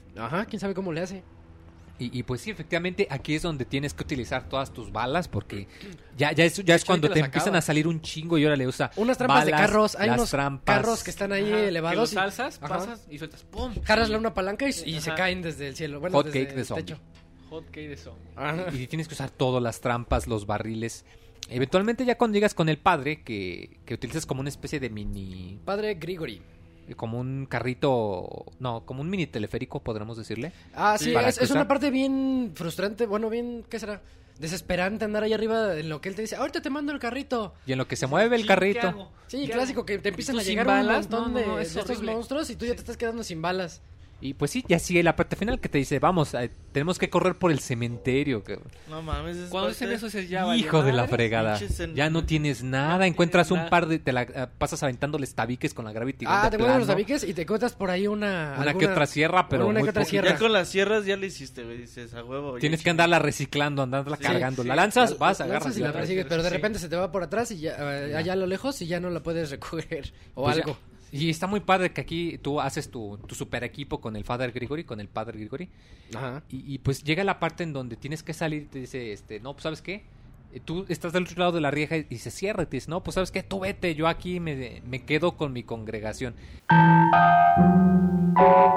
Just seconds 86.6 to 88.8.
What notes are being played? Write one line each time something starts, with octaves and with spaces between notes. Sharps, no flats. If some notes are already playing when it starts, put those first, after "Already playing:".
E3 A5 A#5 G6
F5 G5 D#6 G6
E2 F3 F#3
G4 C#5 F#5 A5 B5